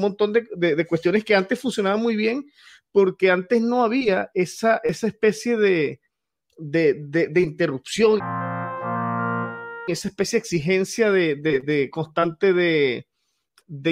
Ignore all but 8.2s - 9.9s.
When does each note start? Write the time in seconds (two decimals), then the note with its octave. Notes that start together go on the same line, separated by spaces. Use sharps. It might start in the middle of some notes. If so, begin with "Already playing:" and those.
Already playing: A#2 F3 C4
8.39 C5
8.79 A#2 F3 A#3
9.18 A#4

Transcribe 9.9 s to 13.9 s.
esa especie de exigencia de, constante de de